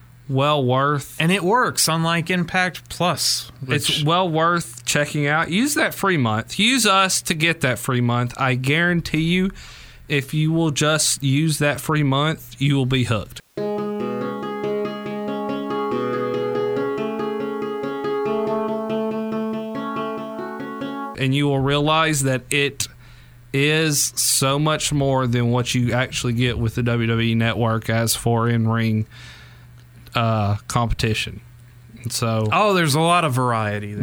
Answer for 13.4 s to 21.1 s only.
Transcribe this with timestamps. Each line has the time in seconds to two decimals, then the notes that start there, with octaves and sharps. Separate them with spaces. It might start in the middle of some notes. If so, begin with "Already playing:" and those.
13.57 G#3
13.78 G#3
14.00 B2
14.21 C#4
14.43 G#4
14.64 G#3
14.85 G#4
15.06 G#3
15.28 C#4
15.49 C#4
15.70 G#4
15.91 B2
16.13 G#4
16.34 G#4
16.55 G#4
16.76 C#4
16.98 A3
17.19 G#4
17.40 C#4
17.62 G#4
17.83 C#4
18.04 G#4
18.25 A3
18.47 A3
18.68 A3
18.90 A3
19.11 A3
19.32 A3
19.53 A3
19.75 C#4
19.96 A3
20.17 A3
20.39 F#4
20.60 C#4
20.81 C#4